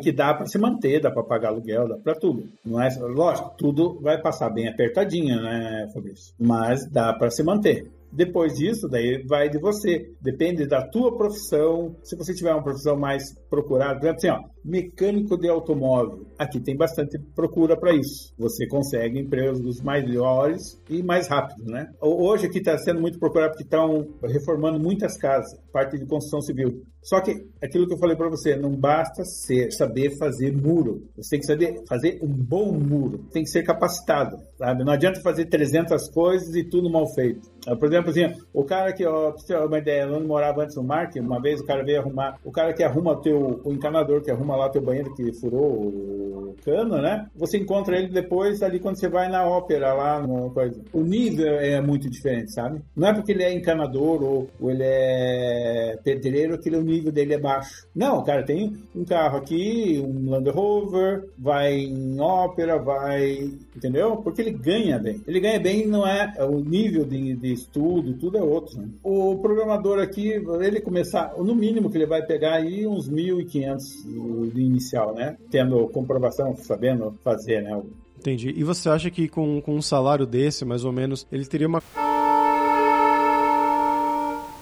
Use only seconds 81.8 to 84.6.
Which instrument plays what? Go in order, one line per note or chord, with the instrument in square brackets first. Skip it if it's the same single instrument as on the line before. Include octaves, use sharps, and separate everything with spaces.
[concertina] D4 A#4 [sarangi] A4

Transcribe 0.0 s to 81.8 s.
Que dá para se manter, dá para pagar aluguel, dá para tudo. Não é, lógico, tudo vai passar bem apertadinho, né, Fabrício? Mas dá para se manter. Depois disso, daí vai de você. Depende da tua profissão. Se você tiver uma profissão mais procurada, por exemplo, assim, ó, mecânico de automóvel. Aqui tem bastante procura para isso. Você consegue empregos melhores e mais rápidos, né? Hoje aqui está sendo muito procurado porque estão reformando muitas casas, parte de construção civil. Só que aquilo que eu falei para você, não basta ser, saber fazer muro. Você tem que saber fazer um bom muro. Tem que ser capacitado, sabe? Não adianta fazer 300 coisas e tudo mal feito. Por exemplo, assim, o cara que, ó, pra você ter uma ideia, eu não morava antes no Mark, uma vez o cara veio arrumar, o cara que arruma o teu, o encanador que arruma lá teu banheiro que furou o cano, né? Você encontra ele depois ali quando você vai na ópera lá, no coisa. O nível é muito diferente, sabe? Não é porque ele é encanador ou, ou ele é pedreiro que o nível dele é baixo. Não, cara tem um carro aqui, um Land Rover, vai em ópera, vai. Entendeu? Porque ele ganha bem. Ele ganha bem, não é o nível de, de estudo, tudo é outro. Né? O programador aqui, ele começar, no mínimo que ele vai pegar aí uns 1.500 de inicial, né? Tendo comprovação, sabendo fazer, né? Entendi. E você acha que com, com um salário desse, mais ou menos, ele teria uma